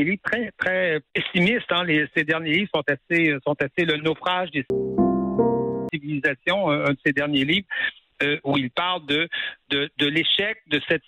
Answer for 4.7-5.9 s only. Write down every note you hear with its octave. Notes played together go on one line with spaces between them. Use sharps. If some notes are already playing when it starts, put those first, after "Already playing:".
Already playing: C2 C3 G3 A#3
C2 F4
C3 G3 A#3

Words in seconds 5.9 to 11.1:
civilisations, un, de ces derniers livres. Euh, où il parle de, de, de l'échec de cette